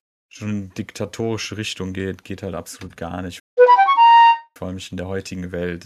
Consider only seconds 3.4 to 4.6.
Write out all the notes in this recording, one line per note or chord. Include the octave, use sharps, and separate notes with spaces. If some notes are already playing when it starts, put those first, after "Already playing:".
B4
B5
G5
C#6
A#5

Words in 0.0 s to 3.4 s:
schon in diktatorische Richtung geht, geht halt absolut gar nicht.